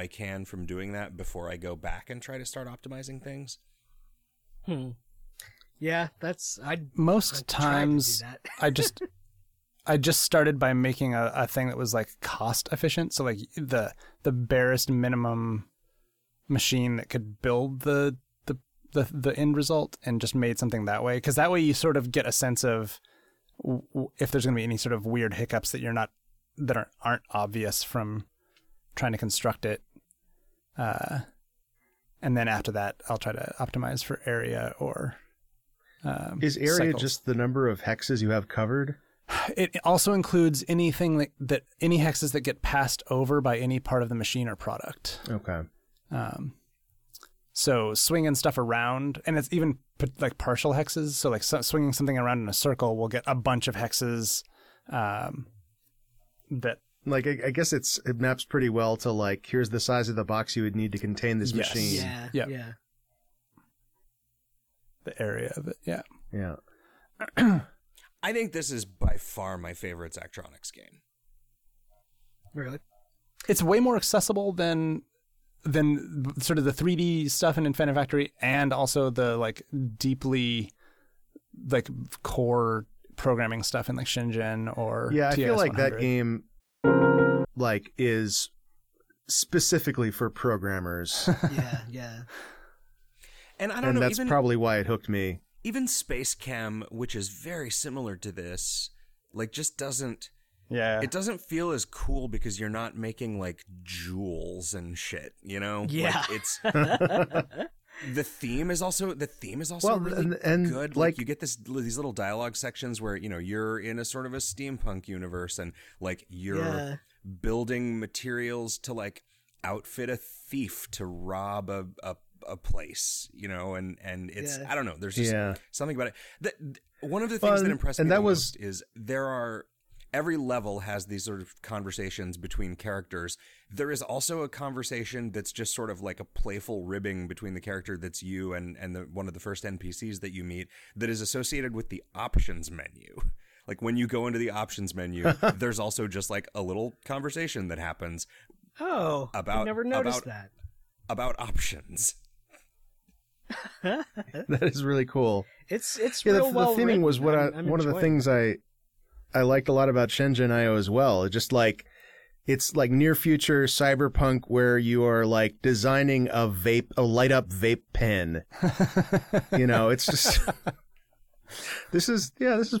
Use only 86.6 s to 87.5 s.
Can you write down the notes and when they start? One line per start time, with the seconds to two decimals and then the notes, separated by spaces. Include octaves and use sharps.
86.84 C#3 F3 C4 A#4
87.01 A#4
87.18 A#4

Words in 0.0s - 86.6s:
I can from doing that before I go back and try to start optimizing things. Hmm. Yeah, that's I Most tried to times, do that. I just I just started by making a, a thing that was like cost efficient. So like the the barest minimum machine that could build the the the, the end result, and just made something that way. Because that way you sort of get a sense of w- w- if there's going to be any sort of weird hiccups that you're not that aren't aren't obvious from trying to construct it. Uh, and then after that, I'll try to optimize for area or um, Is area cycles. just the number of hexes you have covered? It also includes anything that, that any hexes that get passed over by any part of the machine or product. Okay. Um, So swinging stuff around, and it's even put like partial hexes. So like so, swinging something around in a circle will get a bunch of hexes. Um, that Like I, I guess it's it maps pretty well to like here's the size of the box you would need to contain this Yes. machine. yeah Yep. yeah. the area of it, yeah. Yeah. I think this is by far my favorite Zachtronics game. Really? It's way more accessible than than sort of the 3D stuff in Infinifactory, and also the like deeply like core programming stuff in like Shenzhen or Yeah, I feel like that game